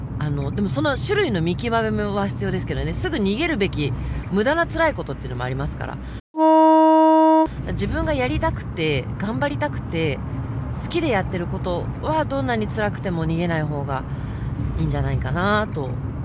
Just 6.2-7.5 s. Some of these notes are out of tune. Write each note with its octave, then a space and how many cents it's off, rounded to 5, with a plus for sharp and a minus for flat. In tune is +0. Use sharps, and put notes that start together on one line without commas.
D#4 +35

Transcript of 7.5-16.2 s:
自分がやりたくて、頑張りたくて、好きでやってることはどんなに辛くても逃げない方がいいんじゃないかなと